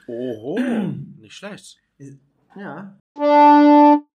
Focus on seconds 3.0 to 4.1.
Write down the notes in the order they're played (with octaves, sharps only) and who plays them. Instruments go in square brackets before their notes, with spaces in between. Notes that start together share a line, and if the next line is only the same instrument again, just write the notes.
[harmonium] D4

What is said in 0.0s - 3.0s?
Oho, nicht schlecht. Ja.